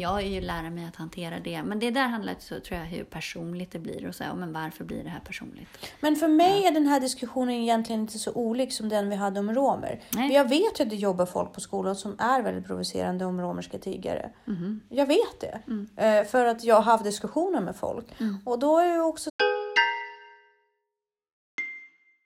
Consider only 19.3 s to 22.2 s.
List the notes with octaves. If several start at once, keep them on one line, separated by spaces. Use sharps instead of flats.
G#4 B4 G#5 G6
A#5 G6 A6 B6 C7 F7
C7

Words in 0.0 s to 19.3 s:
jag ju lära mig att hantera det. Men det där handlar så tror jag hur personligt det blir och så här, men varför blir det här personligt? men för mig är den här diskussionen egentligen inte så olik som den vi hade om romer. Nej. Jag vet ju att det jobbar folk på skolan som är väldigt provocerande om romerska tiggare. Mhm. Jag vet det. Mm. Eh, För att jag har haft diskussioner med folk. Och då är det också